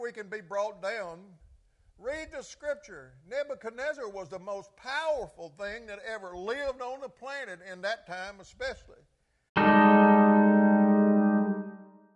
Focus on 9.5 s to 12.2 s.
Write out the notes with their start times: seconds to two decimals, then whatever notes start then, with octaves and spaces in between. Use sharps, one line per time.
9.57 G3 G#3 D#4 A4